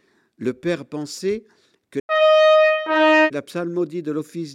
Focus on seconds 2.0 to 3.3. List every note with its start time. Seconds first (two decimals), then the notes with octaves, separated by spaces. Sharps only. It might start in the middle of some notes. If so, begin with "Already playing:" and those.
2.11 D#5
2.87 D#4